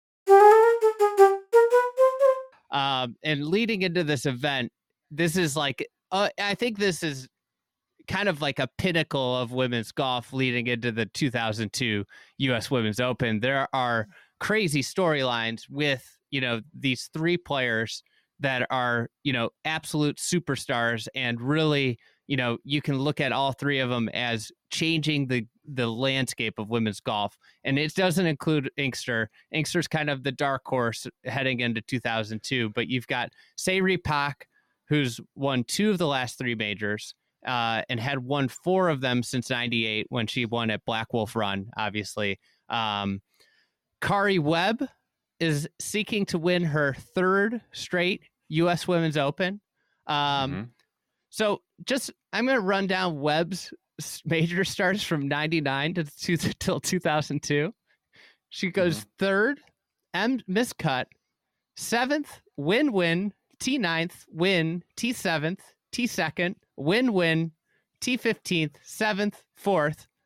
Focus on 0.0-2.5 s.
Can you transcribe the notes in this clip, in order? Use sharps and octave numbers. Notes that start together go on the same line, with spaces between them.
G4
G#4
A4
A#4
A4
G#4
G4
A#4
B4
C5
C#5
C5